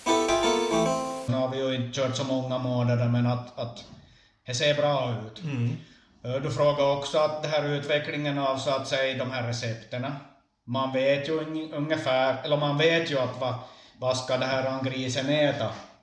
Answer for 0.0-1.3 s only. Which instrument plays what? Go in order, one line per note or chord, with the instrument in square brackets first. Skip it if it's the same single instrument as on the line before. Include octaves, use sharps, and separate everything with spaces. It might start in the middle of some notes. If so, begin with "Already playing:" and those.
[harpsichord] B3 E4 G4 A4 B4
F4 G#4 E5 G5
A#3 B3 F4 A4
E3 A3 G4
C4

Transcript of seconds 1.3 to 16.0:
Nu har vi ju inte kört så många månader men att, att det ser bra ut. Mm. Du frågar också att den här utvecklingen av så att säga de här recepterna. Man vet ju ungefär, eller man vet ju att vad, vad ska det här grisen äta?